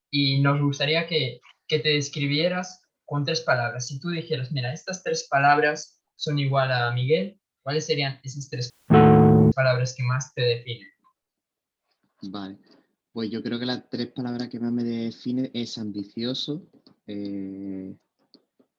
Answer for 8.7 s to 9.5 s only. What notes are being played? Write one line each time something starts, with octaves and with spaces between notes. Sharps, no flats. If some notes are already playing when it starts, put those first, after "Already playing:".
D#2 A2 D#3 F#4 A4 F#5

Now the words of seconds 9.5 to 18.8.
palabras que más te definen? Vale, pues yo creo que las tres palabras que más me definen es ambicioso, eh,